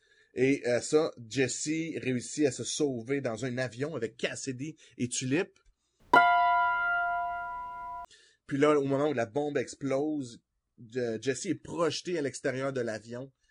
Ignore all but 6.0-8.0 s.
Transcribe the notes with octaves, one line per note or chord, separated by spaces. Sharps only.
F5 B5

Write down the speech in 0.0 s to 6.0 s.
Et euh, ça, Jesse réussit à se sauver dans un avion avec Cassidy et Tulip.